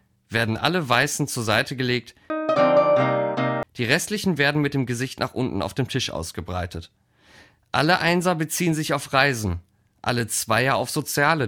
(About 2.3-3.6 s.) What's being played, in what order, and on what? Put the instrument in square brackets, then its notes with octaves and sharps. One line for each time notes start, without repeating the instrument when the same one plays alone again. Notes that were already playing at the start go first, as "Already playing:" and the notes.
Already playing: [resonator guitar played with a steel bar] D#4
D#5
D3 F3 C4 D#4 D5
D5
C3 G3 A#3 D#4
C3 G3 A#3 D#4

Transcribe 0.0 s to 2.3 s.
werden alle Weißen zur Seite gelegt,